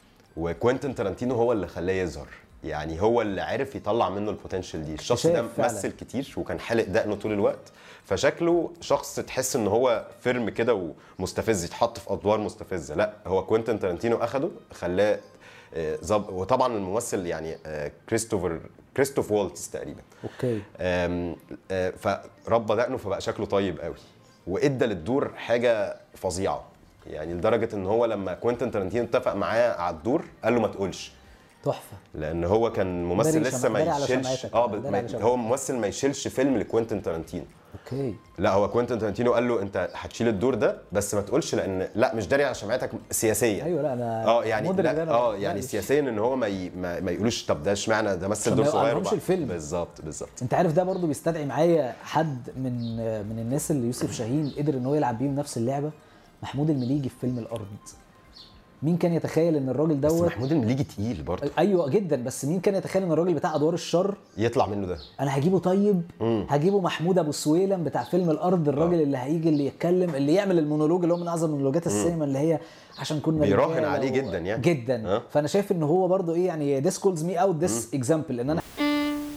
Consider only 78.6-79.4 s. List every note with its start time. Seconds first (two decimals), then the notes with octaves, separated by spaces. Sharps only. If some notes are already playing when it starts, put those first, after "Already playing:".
78.78 D4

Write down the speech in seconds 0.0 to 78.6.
وكوينتين تارانتينو هو اللي خلاه يظهر. يعني هو اللي عرف يطلع منه ال potential دي. الشخص ده. مثل كتير وكان حالق دقنه طول الوقت. فشكله شخص تحس إن هو firm كده ومستفز يتحط في أدوار مستفزة. لا هو كوينتين تارانتينو أخده خلاه آه، ظب وطبعا الممثل يعني آه، كريستوفر كريستوف والتز تقريبا. Okay. آم، آه، فربى دقنه فبقى شكله طيب قوي وإدى للدور حاجة فظيعة. يعني لدرجة إن هو لما كوينتين تارانتينو اتفق معاه على الدور قال له ما تقولش. تحفة لأن هو كان ممثل لسه ما يشيلش. آه ما-. هو ممثل ما يشيلش فيلم لكوينتين تارانتينو أوكي لا هو كوينتين تارانتينو قال له أنت هتشيل الدور ده بس ما تقولش لأن لا مش داري على شمعتك سياسيا أيوه لا أنا آه يعني لا آه يعني. سياسيا إن هو ما ي... ما, ما يقولوش طب ده اشمعنى ده مثل دور ما صغير وبعد- الفيلم. بالظبط بالظبط أنت عارف ده برضو بيستدعي معايا حد من من الناس اللي يوسف شاهين قدر إن هو يلعب بيهم نفس اللعبة محمود المليجي في فيلم الأرض مين كان يتخيل إن الراجل بس دوت محمود المليجي تقيل برضه. أيوه جدا بس مين كان يتخيل إن الراجل بتاع أدوار الشر يطلع منه ده. أنا هجيبه طيب؟ هجيبه محمود أبو سويلم بتاع فيلم الأرض الراجل اللي هيجي اللي يتكلم اللي يعمل المونولوج اللي هو من أعظم مونولوجات السينما اللي هي عشان كنا بيراهن عليه جدا يعني. جدا. آه. فأنا شايف إن هو برضو إيه يعني this calls me out this example ان أنا